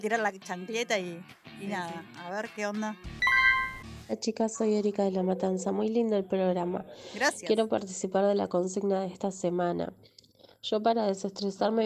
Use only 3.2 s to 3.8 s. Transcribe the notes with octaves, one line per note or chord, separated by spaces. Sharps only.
C6 G6 B6 C7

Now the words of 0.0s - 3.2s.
a tirar la chancleta y, y nada. A ver qué onda.